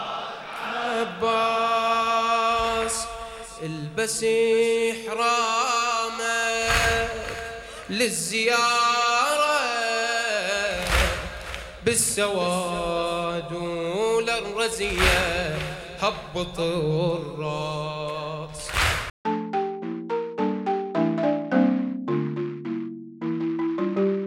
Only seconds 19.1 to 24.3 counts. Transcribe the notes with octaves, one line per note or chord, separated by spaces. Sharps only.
F3 A3 D4 A4 A5
G4 G5
F3 A#3 E4
A#4 A#5
G3 A#3 D4 A4 A5
G4 G5
E3 A3 D4 E4 E5
E5
D4 D5
G3 A#3 C4 D4 C5
D3 A3 D4 F4
F4
G3 A#3 E4
E3 A#3 E4
E4
E4
G3 D4 F4
G3 G4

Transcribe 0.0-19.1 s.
عباس البس حرامك للزيارة. بالسواد وللرزية هبط الراس.